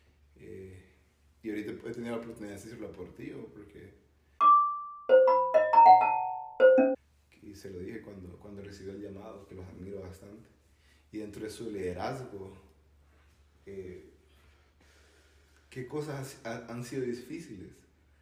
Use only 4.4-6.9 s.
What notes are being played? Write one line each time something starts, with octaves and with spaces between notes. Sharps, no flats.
D6
C5
B5
D#5
A#5
F#5
A5
C5
C#4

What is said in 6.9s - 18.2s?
y se lo dije cuando, cuando recibió el llamado, que los admiro bastante, y dentro de su liderazgo, eh, ¿qué cosas ha- han sido difíciles?